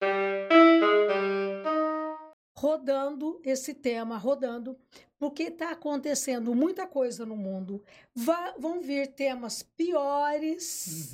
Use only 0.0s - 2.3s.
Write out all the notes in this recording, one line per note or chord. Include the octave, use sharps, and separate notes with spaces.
G3
E4
G#3
G3
D#4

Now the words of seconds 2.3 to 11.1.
rodando esse tema, rodando, porque está acontecendo muita coisa no mundo. Va- vão vir temas piores.